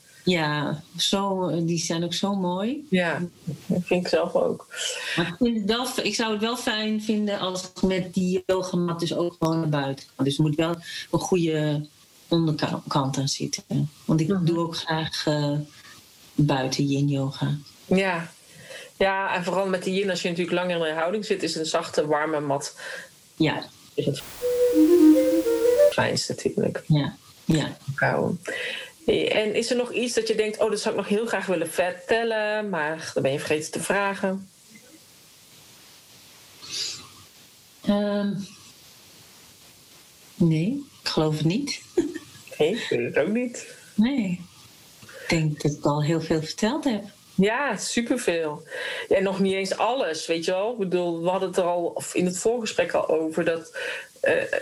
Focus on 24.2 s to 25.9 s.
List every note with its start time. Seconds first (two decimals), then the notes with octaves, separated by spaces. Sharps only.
24.42 B4
24.59 B4
24.74 D#4
24.87 F4
24.99 D#4
25.15 C5
25.30 E4
25.44 A#4
25.63 B4
25.78 D5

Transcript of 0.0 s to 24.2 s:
Ja, zo, die zijn ook zo mooi. Ja, dat vind ik zelf ook. Maar ik, vind het wel, ik zou het wel fijn vinden als ik met die yogamat dus ook gewoon naar buiten kan. Dus er moet wel een goede onderkant aan zitten. Want ik mm-hmm. doe ook graag uh, buiten yin yoga. Ja. ja, en vooral met de yin, als je natuurlijk langer in houding zit, is een zachte, warme mat. Ja. Is het